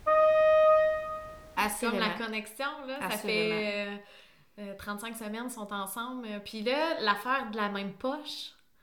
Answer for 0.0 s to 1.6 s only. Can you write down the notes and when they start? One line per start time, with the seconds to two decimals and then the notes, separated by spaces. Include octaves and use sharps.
0.07 D#5